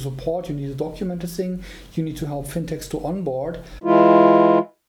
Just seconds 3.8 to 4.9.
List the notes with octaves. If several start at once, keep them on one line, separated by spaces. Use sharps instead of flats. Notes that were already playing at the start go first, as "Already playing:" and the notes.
E3 G#3 E4 F4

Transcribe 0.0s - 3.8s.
support, you need to document the thing, you need to help fintechs to onboard.